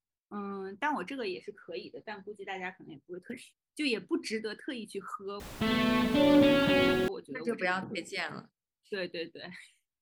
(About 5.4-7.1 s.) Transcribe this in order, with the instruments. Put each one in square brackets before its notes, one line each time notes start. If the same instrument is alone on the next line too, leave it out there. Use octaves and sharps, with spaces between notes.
[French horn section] E2 D3 F#3 B3 D4 [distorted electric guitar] A3
[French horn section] A2 E3 B3 F#4 C#5 [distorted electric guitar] D4
[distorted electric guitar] C#4
[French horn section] G#2 E3 B3 F#4 [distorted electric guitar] C#4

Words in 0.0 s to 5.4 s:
嗯，但我这个也是可以的，但估计大家可能也不会特意，就也不值得特意去喝。